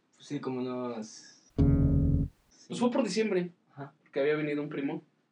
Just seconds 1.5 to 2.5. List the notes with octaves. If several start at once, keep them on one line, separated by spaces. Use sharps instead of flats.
F1 D#2 C#3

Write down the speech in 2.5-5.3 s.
Pues fue por diciembre, Porque había venido un primo